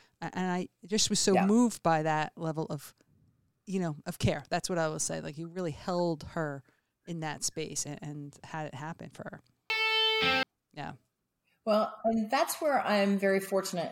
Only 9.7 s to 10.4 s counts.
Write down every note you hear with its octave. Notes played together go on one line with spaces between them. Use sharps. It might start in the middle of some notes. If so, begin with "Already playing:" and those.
Already playing: A4
C4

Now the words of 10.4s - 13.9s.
Yeah. Well, and that's where I'm very fortunate.